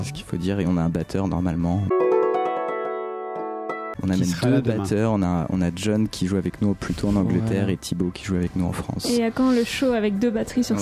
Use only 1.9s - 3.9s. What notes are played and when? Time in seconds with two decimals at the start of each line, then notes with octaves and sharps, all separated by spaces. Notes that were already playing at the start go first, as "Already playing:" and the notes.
Already playing: F#4 C#5 E5
2.00 A3 E4 B4
2.12 A4
2.23 C#5
2.34 F#5
2.45 E5
2.56 C#5
2.68 A3 E4 E5
2.85 F#5
3.35 A3 E4
3.69 E5